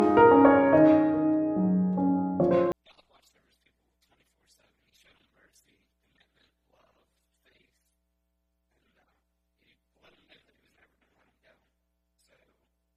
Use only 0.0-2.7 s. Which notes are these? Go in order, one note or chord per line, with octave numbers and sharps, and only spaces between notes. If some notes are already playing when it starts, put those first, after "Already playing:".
Already playing: G#3 D#4 F4
A#4
C#4
C#5
D#3 D#5
D#3
F#3
C#4
F3 C#5
C5